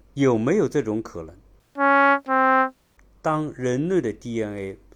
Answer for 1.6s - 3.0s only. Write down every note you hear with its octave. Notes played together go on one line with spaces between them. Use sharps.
C#4
C4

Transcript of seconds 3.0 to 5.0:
当人类的 DNA